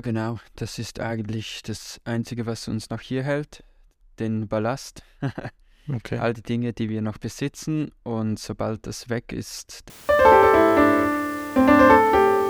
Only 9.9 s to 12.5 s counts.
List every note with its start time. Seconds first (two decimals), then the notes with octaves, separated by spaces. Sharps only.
10.09 D5
10.19 C5
10.25 A4
10.32 G4
10.43 A4
10.54 E4
10.77 D4
11.56 C4
11.68 D4
11.79 C5
11.90 A4
12.13 G4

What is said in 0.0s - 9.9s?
genau. Das ist eigentlich das Einzige, was uns noch hier hält. Den Ballast. okay. All die Dinge, die wir noch besitzen. Und sobald das weg ist,